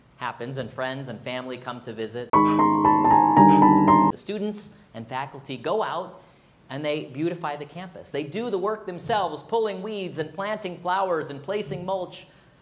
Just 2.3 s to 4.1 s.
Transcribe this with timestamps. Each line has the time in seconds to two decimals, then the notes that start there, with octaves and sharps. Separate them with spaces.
2.33 G#2 D#3 G#3 B5 C#6
2.59 A#5 C6
2.85 A5 B5
3.04 A5
3.10 G#5 A#5
3.36 D#2 D3 G3 G#5 A#5
3.62 A5 B5
3.88 A#5 C6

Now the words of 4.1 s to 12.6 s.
The students and faculty go out and they beautify the campus. They do the work themselves, pulling weeds and planting flowers and placing mulch